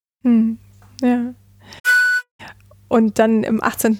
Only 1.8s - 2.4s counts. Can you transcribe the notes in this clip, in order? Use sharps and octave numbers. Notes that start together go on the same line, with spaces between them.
F#6